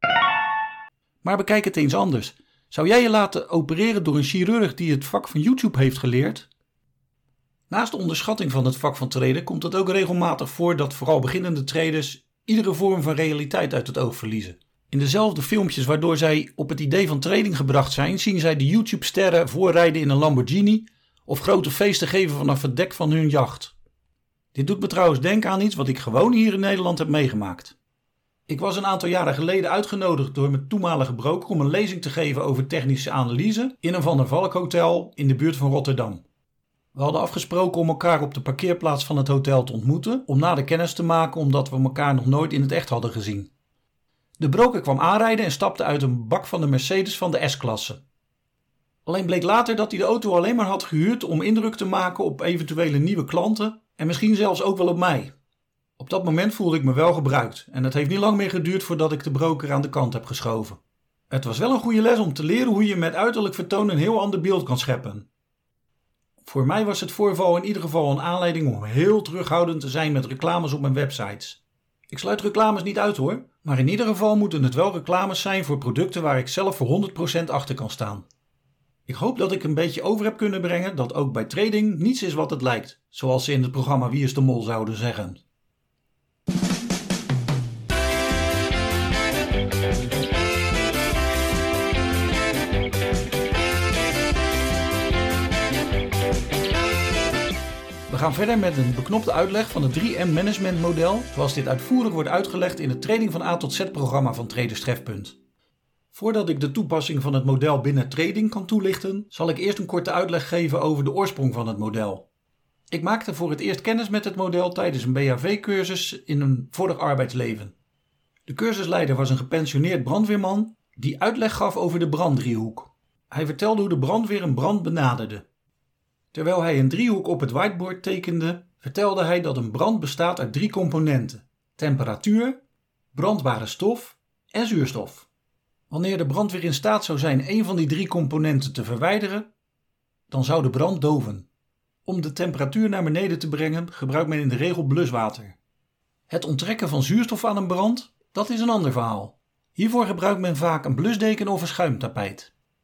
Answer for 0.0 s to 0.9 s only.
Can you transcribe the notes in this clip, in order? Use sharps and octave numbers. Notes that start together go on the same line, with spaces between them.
F5
F#5
A#5
C#6
A5